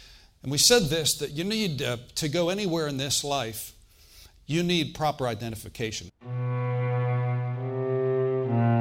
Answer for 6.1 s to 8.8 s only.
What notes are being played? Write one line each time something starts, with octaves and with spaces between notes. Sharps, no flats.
B2
C3
A#2